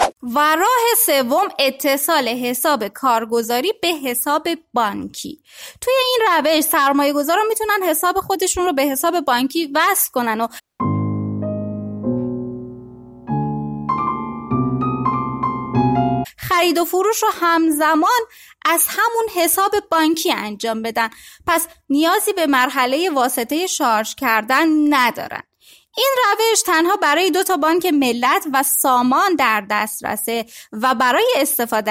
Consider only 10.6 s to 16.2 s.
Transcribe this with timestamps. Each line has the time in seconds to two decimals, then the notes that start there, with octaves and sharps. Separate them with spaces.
10.80 G#1 G#2 D#3 C6
11.42 D#5
12.03 B1 B2 C5
13.27 D2 D3 G#5
13.89 C6
13.98 D6
14.07 C6
14.51 C2 B2 D6
14.81 D#6
15.05 C6
15.13 D6
15.43 C6
15.74 C2 B2 G#5
15.95 F5